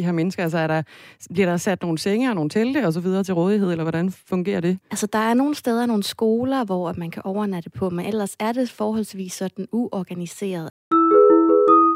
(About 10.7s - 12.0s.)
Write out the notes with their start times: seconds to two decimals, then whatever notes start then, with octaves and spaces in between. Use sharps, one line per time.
10.91 E4 E6
11.11 G#4 B4
11.30 E4
11.49 G#4 B4
11.67 E4 D#6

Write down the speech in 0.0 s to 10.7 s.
her mennesker? Altså, er der, bliver der sat nogle senge og nogle telte og så videre til rådighed, eller hvordan fungerer det? Altså, der er nogle steder, nogle skoler, hvor man kan overnatte på, men ellers er det forholdsvis sådan uorganiseret.